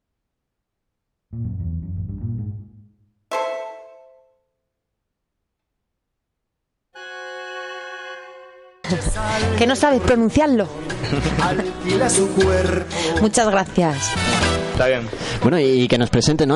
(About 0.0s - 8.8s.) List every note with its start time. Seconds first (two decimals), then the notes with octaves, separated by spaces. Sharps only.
1.33 A#2
1.44 F#2
1.60 E2
1.82 F#2
1.96 A1
2.09 G2
2.21 A#2
2.38 G#2
3.31 A4 C5 E5
6.95 F#4 C5 G#5 F#6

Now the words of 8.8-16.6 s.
que no sabes pronunciarlo. Muchas gracias. Está bien. Bueno, y que nos presente, ¿no?